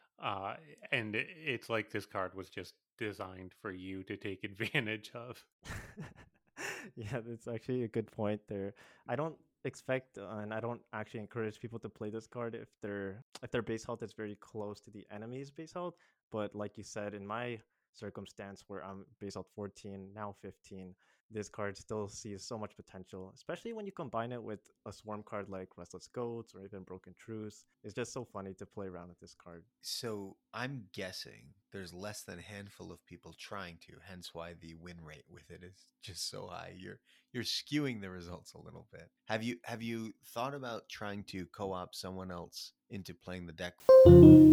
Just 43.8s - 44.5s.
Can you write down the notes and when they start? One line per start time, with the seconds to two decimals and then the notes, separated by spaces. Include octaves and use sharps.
43.89 C5
44.05 F2 C#3 F3 F4
44.23 D#4